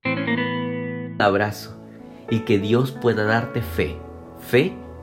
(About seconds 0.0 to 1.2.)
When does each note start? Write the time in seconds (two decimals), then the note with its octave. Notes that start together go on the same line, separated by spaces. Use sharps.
0.05 A2 E3 C4
0.17 C#4
0.27 A#3
0.38 B3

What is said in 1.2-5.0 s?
abrazo y que Dios pueda darte fe. Fe